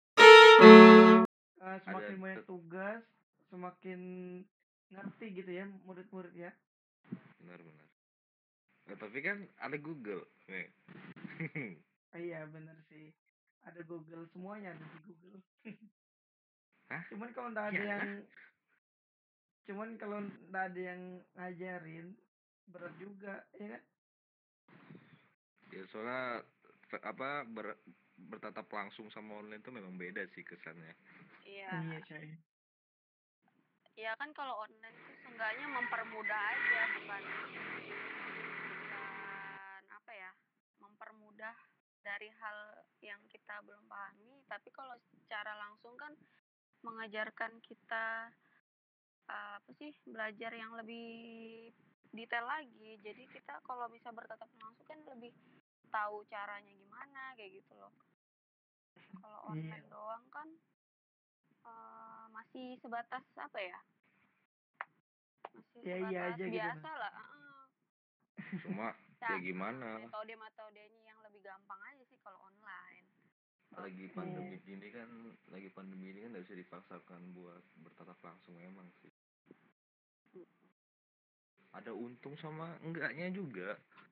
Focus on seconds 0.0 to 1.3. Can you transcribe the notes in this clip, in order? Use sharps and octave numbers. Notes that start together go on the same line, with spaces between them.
A4 A#4
F#3 A3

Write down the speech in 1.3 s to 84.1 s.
eh, semakin Ada banyak tugas, semakin ngerti gitu ya murid-murid ya. benar-benar nah, tapi kan ada Google nih Iya bener sih. Ada Google semuanya ada di Google. Hah? Cuman kalau nggak ada Iya yang cuman kalau nggak ada yang ngajarin berat juga ya kan? ya soalnya apa ber, bertatap langsung sama online itu memang beda sih kesannya iya. Iya coy. Ya kan kalau online tuh seenggaknya mempermudah aja bukan bukan apa ya mempermudah dari hal yang kita belum pahami tapi kalau secara langsung kan mengajarkan kita uh, apa sih belajar yang lebih detail lagi jadi kita kalau bisa bertatap langsung kan lebih tahu caranya gimana kayak gitu loh kalau online doang kan eh, masih sebatas apa ya masih Ya, iya sebatas aja gitu. biasa lah heeh. cuma Nah, ya gimana? metode metodenya yang lebih gampang aja sih kalau online. Lagi pandemi gini kan lagi pandemi ini kan nggak bisa dipaksakan buat bertatap langsung emang sih. Ada untung sama enggaknya juga